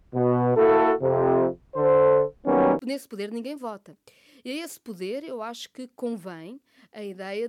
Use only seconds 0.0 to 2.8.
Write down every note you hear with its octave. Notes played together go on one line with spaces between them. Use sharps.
B2
A#3 E4 F#4 A4
F2 C3
D3 A4 C5
D#3 F#3 G3 A#3 B3 C#4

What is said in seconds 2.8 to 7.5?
nesse poder ninguém vota. E a esse poder eu acho que convém a ideia